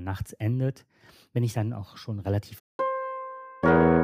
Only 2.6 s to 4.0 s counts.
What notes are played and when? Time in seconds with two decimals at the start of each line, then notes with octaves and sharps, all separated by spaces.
2.79 C5
3.63 E2 B3 A#4 C#5